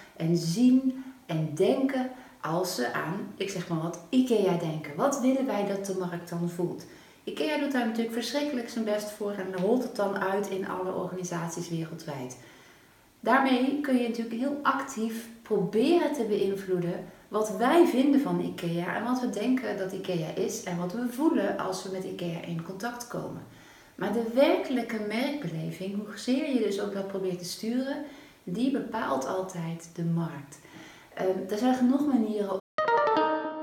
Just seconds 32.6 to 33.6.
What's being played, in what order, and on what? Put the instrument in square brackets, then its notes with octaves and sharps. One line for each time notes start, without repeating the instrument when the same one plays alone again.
[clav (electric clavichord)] D#5
A#4
D5
A4
D#4